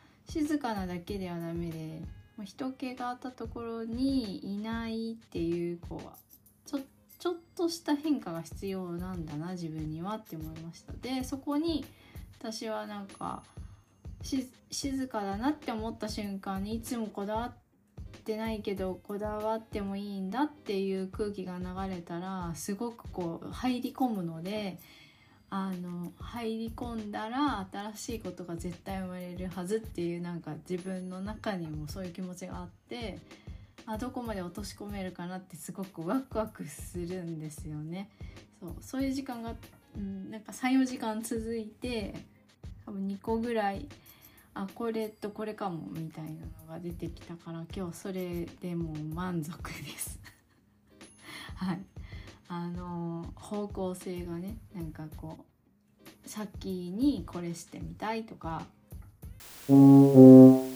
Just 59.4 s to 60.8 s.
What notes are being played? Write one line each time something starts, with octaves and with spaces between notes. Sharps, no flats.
C#3
C3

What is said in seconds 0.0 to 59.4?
う静かなだけではダメで人気があったところにいないっていうこうちょちょっとした変化が必要なんだな自分にはって思いました。でそこに私はなんか静かだなって思った瞬間にいつもこだわってないけどこだわってもいいんだっていう空気が流れたらすごくこう入り込むのであの入り込んだら新しいことが絶対生まれるはずっていうなんか自分の中にもそういう気持ちがあってあどこまで落とし込めるかなってすごくワクワクするんですよね。そうそういう時間が、うん、なんか34時間続いて 多分2個ぐらい あこれとこれかもみたいなのが出てきたから今日それでもう満足です。はいあの方向性がねなんかこう先にこれしてみたいとか